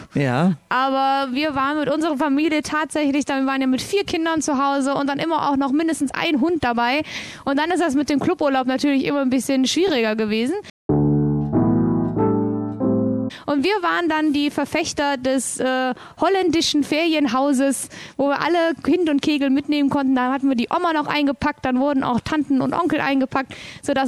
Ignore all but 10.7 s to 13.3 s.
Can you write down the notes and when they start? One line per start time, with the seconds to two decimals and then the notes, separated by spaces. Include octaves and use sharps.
10.89 D2 D3 A3
11.53 B1 A2 E3 B3 F#4
12.16 A2 G3 D4 A4
12.80 A2 G3 C4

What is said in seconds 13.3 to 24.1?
Und wir waren dann die Verfechter des äh, holländischen Ferienhauses, wo wir alle Kind und Kegel mitnehmen konnten. Da hatten wir die Oma noch eingepackt, dann wurden auch Tanten und Onkel eingepackt, sodass